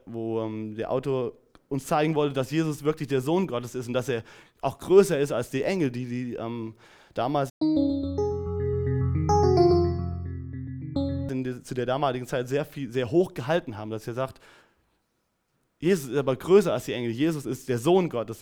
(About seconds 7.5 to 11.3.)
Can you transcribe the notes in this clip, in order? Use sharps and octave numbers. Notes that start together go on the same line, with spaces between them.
D#3 D#4
F2 C#4
F2 C#4
F2 C#4
C3 G#4
F2
F2
C3
F2
C3
F2
D#3
F2 G#4
C3 F#4
D#3 F4
F2 F4
C3
F2
F2
C3
F2
C3
C3
D#3
F2 C#4
C3